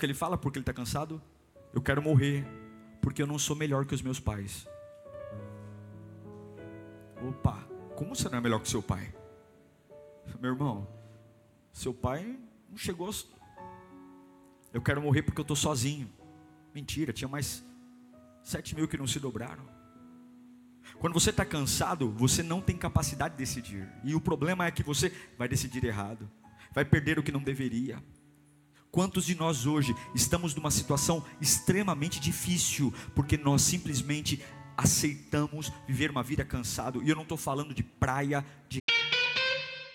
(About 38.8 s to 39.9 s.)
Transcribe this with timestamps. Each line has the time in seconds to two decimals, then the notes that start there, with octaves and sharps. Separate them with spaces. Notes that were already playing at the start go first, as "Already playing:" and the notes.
38.89 A#4
39.13 B4
39.37 C5